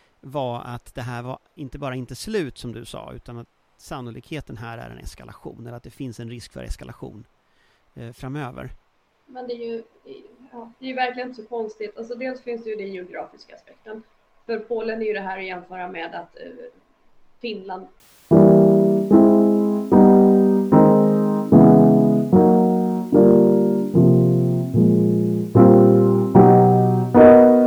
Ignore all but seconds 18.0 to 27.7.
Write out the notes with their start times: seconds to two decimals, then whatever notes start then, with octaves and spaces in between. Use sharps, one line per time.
18.31 E3 G3 A#3 D4
19.11 G#3 C4 E4
19.92 G3 B3 D#4
20.72 D#3 G#3 C4 D#4
21.52 C#3 E3 G#3 B3
22.33 F#3 A#3 D#4
23.12 D3 G3 A#3 D4 F4
23.94 C3 F3 A#3
24.74 A#2 F3 G#3
25.55 A#2 G3 C4 F4
26.34 B2 F#3 B3 D#4 G4
27.14 B3 D#4 F#4 A#4 D#5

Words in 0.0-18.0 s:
var att det här var inte bara inte slut som du sa, utan att sannolikheten här är en eskalation, eller att det finns en risk för eskalation eh, framöver. Men det är ju ja, det är verkligen inte så konstigt. Alltså dels finns det ju den geografiska aspekten. För Polen är ju det här att jämföra med att eh, Finland